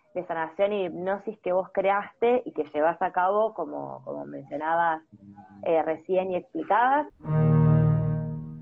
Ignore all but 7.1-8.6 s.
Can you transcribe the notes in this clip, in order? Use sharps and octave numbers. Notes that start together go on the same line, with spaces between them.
A#1 D#2 D#3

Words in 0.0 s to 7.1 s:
de sanación y hipnosis que vos creaste y que llevas a cabo, como, como mencionabas eh, recién y explicabas.